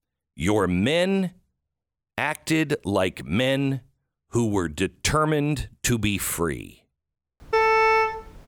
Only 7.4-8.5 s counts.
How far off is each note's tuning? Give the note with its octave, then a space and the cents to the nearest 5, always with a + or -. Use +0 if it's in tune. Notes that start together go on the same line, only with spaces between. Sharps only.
A4 +10